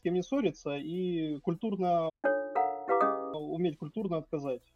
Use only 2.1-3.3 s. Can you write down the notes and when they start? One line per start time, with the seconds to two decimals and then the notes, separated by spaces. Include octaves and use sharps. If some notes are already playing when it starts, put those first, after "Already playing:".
2.24 D4 D#4 F4 A4 C#5
2.55 A4 A#4 F5 F#5 A#5
2.88 E4 G4 B4 F5 A#5 D6
3.01 C#4 G#4 D#5 D#6